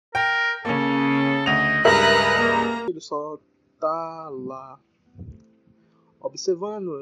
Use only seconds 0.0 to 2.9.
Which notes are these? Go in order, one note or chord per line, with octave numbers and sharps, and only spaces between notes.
A#4 G5
C#3 A#3 C#4 A4
D2 D#5 F7
C#2 G2 A#4 B4 D#5 E5 A#5 F#6
A#3 A#5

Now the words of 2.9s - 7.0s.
ele só tá lá observando,